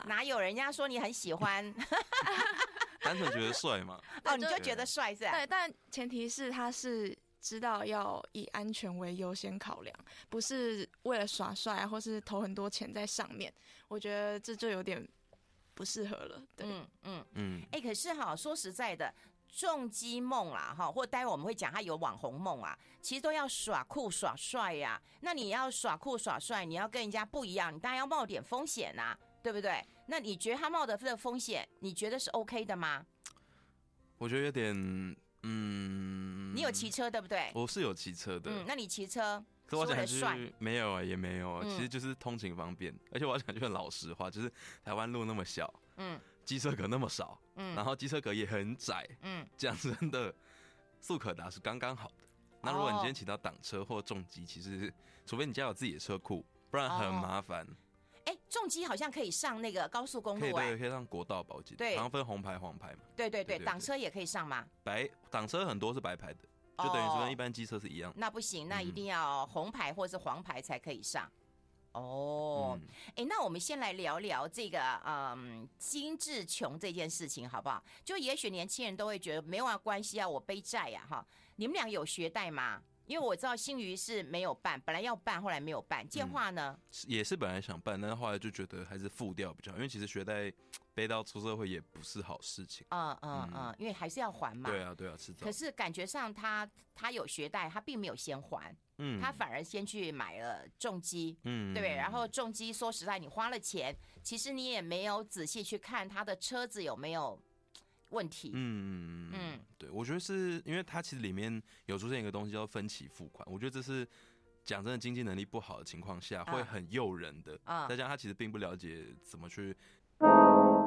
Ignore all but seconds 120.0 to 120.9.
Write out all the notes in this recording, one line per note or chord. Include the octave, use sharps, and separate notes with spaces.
G#2 E3 A3 C4 D#4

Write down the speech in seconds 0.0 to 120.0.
哪有人家说你很喜欢？单纯觉得帅嘛？哦，你就觉得帅是吧？对，但前提是他是知道要以安全为优先考量，不是为了耍帅啊，或是投很多钱在上面。我觉得这就有点不适合了。对，嗯嗯嗯。哎、欸，可是哈，说实在的，重击梦啦，哈，或待会我们会讲他有网红梦啊，其实都要耍酷耍帅呀。那你要耍酷耍帅，你要跟人家不一样，你当然要冒点风险呐，对不对？那你觉得他冒的这个风险，你觉得是 OK 的吗？我觉得有点，嗯，你有骑车对不对？我是有骑车的。嗯，那你骑车？可我讲句没有啊，也没有啊，其实就是通勤方便。而且我要讲句很老实话，就是台湾路那么小，嗯，机车格那么少，嗯，然后机车格也很窄，嗯，讲真的，速可达是刚刚好的。那如果你今天骑到挡车或重机，其实除非你家有自己的车库，不然很麻烦。哎，重机好像可以上那个高速公路，哎，对，可以上国道保级，对，然后分红牌、黄牌嘛。对对对，挡车也可以上吗？白挡车很多是白牌的，就等于说跟一般机车是一样。那不行，那一定要红牌或者是黄牌才可以上。哦，哎，那我们先来聊聊这个，嗯，精致穷这件事情好不好？就也许年轻人都会觉得没有关系啊，我背债呀，哈。你们俩有学贷吗？因为我知道新余是没有办，本来要办，后来没有办。建华呢、嗯，也是本来想办，但是后来就觉得还是付掉比较好，因为其实学贷背到出社会也不是好事情。嗯嗯嗯，因为还是要还嘛。对啊对啊，迟早。可是感觉上他他有学贷，他并没有先还，嗯，他反而先去买了重机，嗯，对。然后重机说实在，你花了钱，其实你也没有仔细去看他的车子有没有。问题，嗯嗯嗯，对，我觉得是因为它其实里面有出现一个东西叫分期付款，我觉得这是讲真的经济能力不好的情况下会很诱人的，啊，再加上他其实并不了解怎么去